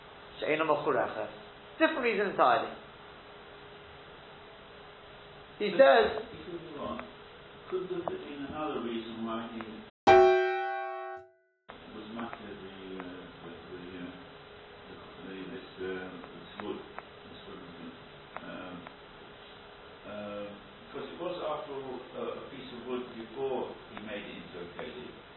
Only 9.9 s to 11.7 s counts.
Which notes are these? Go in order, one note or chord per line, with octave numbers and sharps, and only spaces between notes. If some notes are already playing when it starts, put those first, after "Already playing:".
F#4 E5 G5